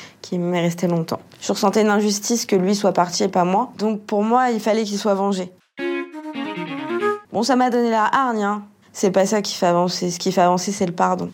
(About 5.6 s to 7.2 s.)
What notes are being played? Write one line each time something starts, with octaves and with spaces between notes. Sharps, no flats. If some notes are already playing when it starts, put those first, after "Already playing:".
C#4 F4
D#4
D#4
A#3 C#4
G#3 D#4
F3 D#4
D#3 C#4
C#3 D#4
A#2 F4
A#2 G#4